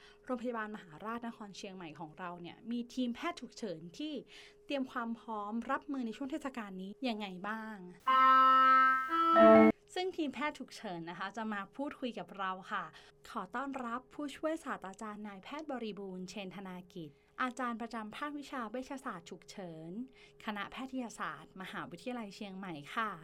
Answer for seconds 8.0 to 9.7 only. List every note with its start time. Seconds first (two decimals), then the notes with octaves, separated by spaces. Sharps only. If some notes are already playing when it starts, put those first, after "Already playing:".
8.08 C4 C6
9.10 E4
9.36 A3 D#4 E5
9.55 G5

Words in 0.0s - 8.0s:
โรงพยาบาลมหาราชนครเชียงใหม่ของเราเนี่ยมีทีมแพทย์ฉุกเฉินที่เตรียมความพร้อมรับมือในช่วงเทศกาลนี้ยังไงบ้าง